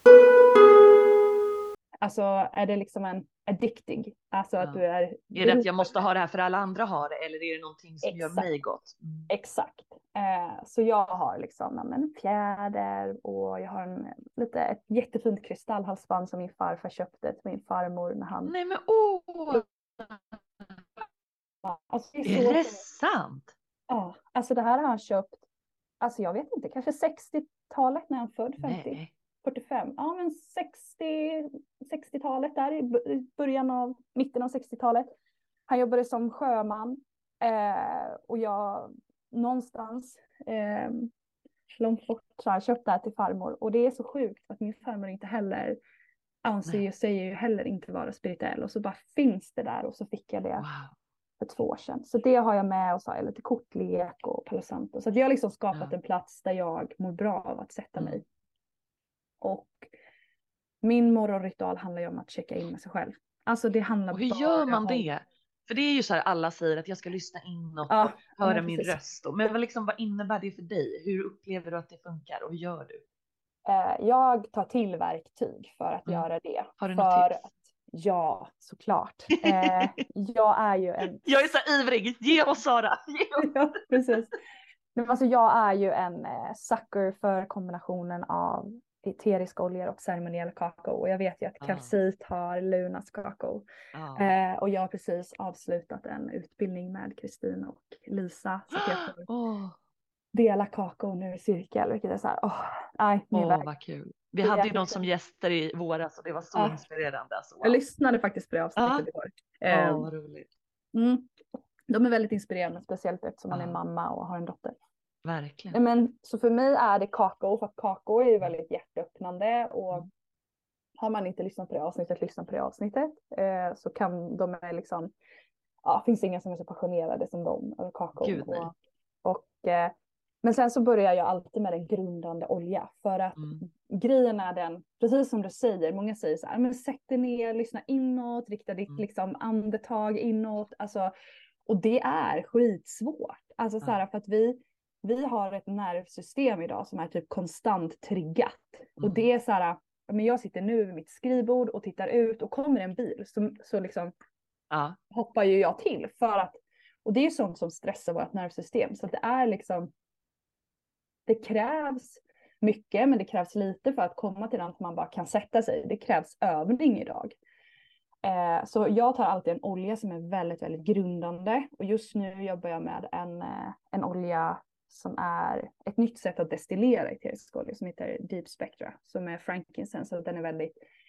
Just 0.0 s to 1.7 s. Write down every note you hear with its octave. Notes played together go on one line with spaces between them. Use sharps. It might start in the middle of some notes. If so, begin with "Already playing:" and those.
B4
G#4